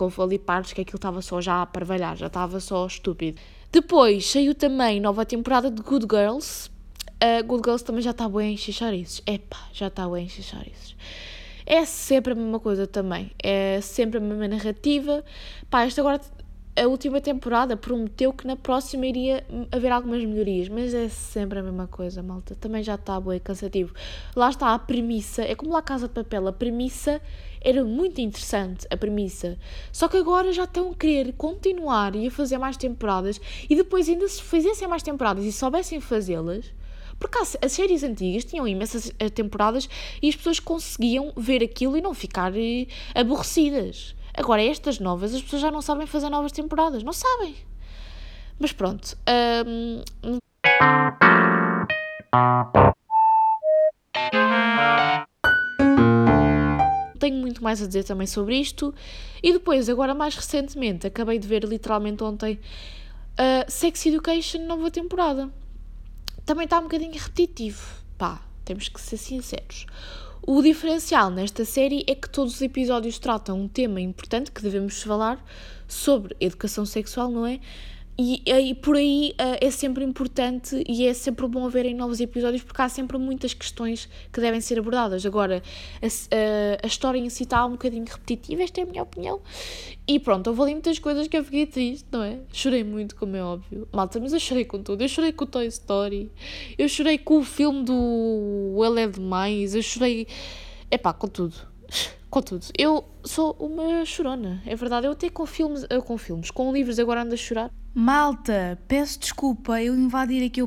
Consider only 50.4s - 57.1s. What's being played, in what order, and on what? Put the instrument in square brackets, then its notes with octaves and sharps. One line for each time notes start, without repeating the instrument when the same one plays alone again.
[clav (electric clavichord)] B4 C#5 F#5 G#5
D3 C4
F3 G3 A3 A#3 C#4 F#4
D#5
B2
C#2 G2 C3
[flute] A5
D#5
[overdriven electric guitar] D#5 A5
[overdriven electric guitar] A3 [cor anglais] G#4 [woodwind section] C5
[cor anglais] A#3
[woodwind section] D3 F5 A#5
[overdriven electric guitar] D#3 F#5
[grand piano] F#6
C#4
A#2
D2
G5